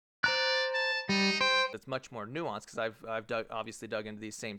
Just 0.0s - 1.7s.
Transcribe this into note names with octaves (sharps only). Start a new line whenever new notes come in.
C5 D5 A#5 F#6
A5
G3 D#4
C5 G5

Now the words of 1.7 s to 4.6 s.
it's much more nuanced. Because I've I've dug, obviously dug into these same